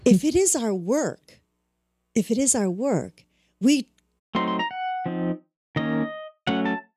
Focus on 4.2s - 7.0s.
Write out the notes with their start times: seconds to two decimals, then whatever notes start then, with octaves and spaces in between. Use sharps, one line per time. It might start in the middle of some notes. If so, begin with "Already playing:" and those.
4.35 F#3 A3 C4 D#4 C6
4.48 C6
4.59 A#5
4.71 F#5
5.06 F3 C4 D#4
5.76 D#3 A#3 C#4 D#5
6.47 F#3 A3 C#4 F#5
6.65 A5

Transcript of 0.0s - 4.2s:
If it is our work, if it is our work, we